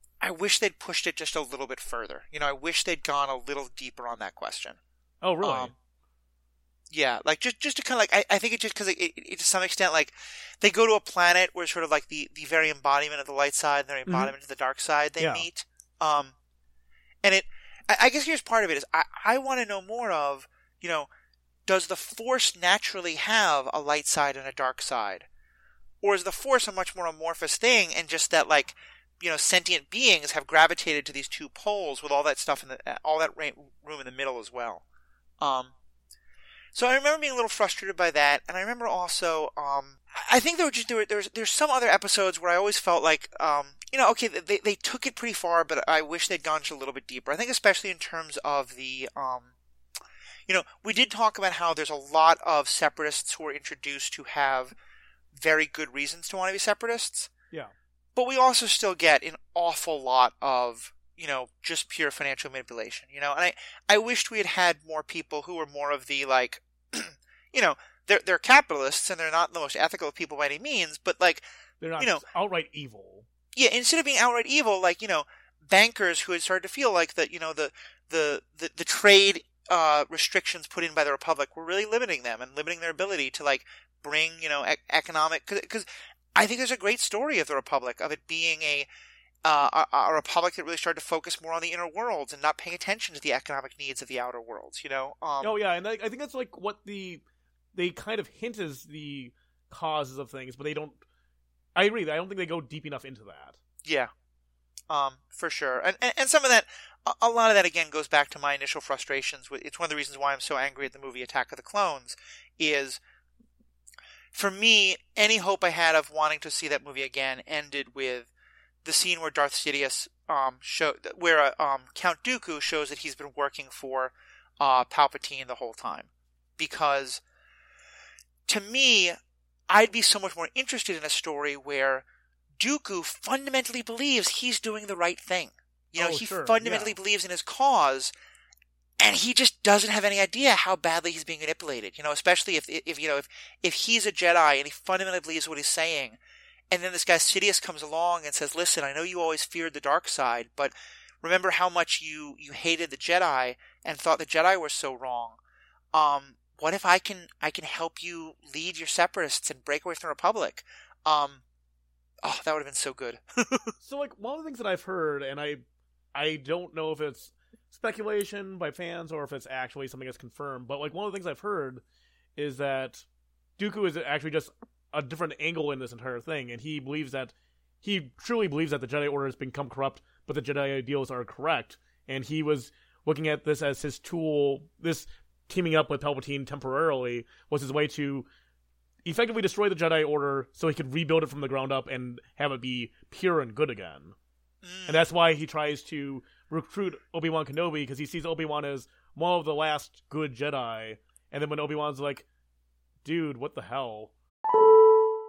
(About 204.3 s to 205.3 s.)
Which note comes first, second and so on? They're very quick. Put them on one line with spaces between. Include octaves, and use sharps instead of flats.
A5 B5 A4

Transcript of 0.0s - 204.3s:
I wish they'd pushed it just a little bit further. You know, I wish they'd gone a little deeper on that question. Oh, really? Um, yeah, like just just to kind of like I, I think it just because it, it, it to some extent like they go to a planet where sort of like the the very embodiment of the light side and the very embodiment of the dark side they Mm-hmm. Yeah. meet. Um, and it I, I guess here's part of it is I I want to know more of you know does the force naturally have a light side and a dark side, or is the force a much more amorphous thing and just that like you know sentient beings have gravitated to these two poles with all that stuff in the all that room in the middle as well. Um, so I remember being a little frustrated by that, and I remember also, um, I think there were just there were there's there's some other episodes where I always felt like, um, you know, okay, they they took it pretty far, but I wish they'd gone just a little bit deeper. I think especially in terms of the, um, you know, we did talk about how there's a lot of separatists who are introduced who have very good reasons to want to be separatists, yeah. but we also still get an awful lot of you know just pure financial manipulation you know and i i wished we had had more people who were more of the like you know they're they're capitalists and they're not the most ethical people by any means but like They're not you know- outright evil. Yeah instead of being outright evil like you know bankers who had started to feel like that you know the the the, the trade uh, restrictions put in by the republic were really limiting them and limiting their ability to like bring you know e- economic because I think there's a great story of the republic of it being a uh, a, a republic that really started to focus more on the inner worlds and not paying attention to the economic needs of the outer worlds. You know, um, oh yeah, and I, I think that's like what the they kind of hint as the causes of things, but they don't. I agree. I don't think they go deep enough into that. Yeah. Um, for sure. And, and, and some of that, a, lot of that again goes back to my initial frustrations with, it's one of the reasons why I'm so angry at the movie Attack of the Clones is, for me, any hope I had of wanting to see that movie again ended with the scene where Darth Sidious, um, show, where, uh, um, Count Dooku shows that he's been working for, uh, Palpatine the whole time. Because, to me, I'd be so much more interested in a story where Dooku fundamentally believes he's doing the right thing. You know, Oh, he sure, fundamentally yeah. believes in his cause, and he just doesn't have any idea how badly he's being manipulated. You know, especially if, if you know, if if he's a Jedi and he fundamentally believes what he's saying, and then this guy Sidious comes along and says, "Listen, I know you always feared the dark side, but remember how much you you hated the Jedi and thought the Jedi were so wrong. Um, what if I can I can help you lead your separatists and break away from the Republic? Um, oh, that would have been so good. So like one of the things that I've heard, and I I don't know if it's speculation by fans or if it's actually something that's confirmed, but like one of the things I've heard is that Dooku is actually just a different angle in this entire thing, and he believes that he truly believes that the Jedi Order has become corrupt, but the Jedi ideals are correct, and he was looking at this as his tool. This teaming up with Palpatine temporarily was his way to effectively destroy the Jedi Order so he could rebuild it from the ground up and have it be pure and good again. Mm. And that's why he tries to recruit Obi Wan Kenobi because he sees Obi Wan as one of the last good Jedi. And then when Obi Wan's like, "Dude, what the hell?"